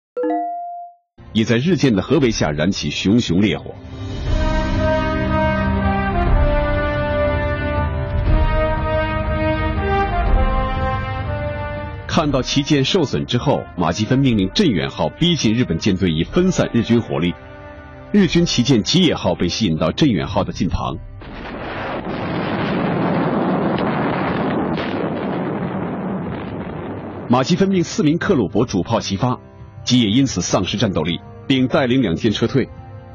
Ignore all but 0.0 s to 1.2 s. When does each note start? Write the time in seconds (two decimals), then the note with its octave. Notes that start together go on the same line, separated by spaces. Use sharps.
0.17 B4
0.23 D#4
0.30 F5